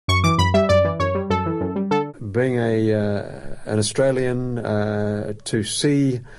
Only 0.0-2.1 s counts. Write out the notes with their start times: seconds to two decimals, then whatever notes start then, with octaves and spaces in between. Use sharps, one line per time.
0.08 F#2 C#6
0.24 E3 D6
0.38 F#2 B5
0.54 G3 E5
0.69 F#2 D5
0.84 E3
1.00 F#2 C#5
1.15 G3
1.30 F#2 A4
1.46 E3
1.61 F#2
1.76 G3
1.91 D3 A4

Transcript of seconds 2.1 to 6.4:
being a uh, an Australian, uh, to see